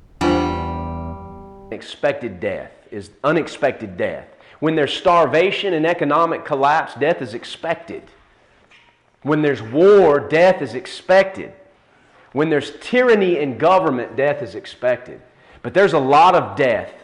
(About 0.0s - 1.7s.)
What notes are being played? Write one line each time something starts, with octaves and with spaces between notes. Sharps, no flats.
E2 G3 D4 F4 C5 F#5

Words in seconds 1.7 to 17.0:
expected death, is unexpected death. When there's starvation and economic collapse, death is expected. When there's war, death is expected. When there's tyranny in government, death is expected. But there's a lot of death